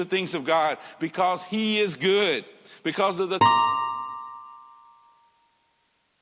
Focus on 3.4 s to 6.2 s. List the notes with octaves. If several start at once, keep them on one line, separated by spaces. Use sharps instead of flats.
A#5 C6 D6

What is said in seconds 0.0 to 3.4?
things of God? Because He is good. because of the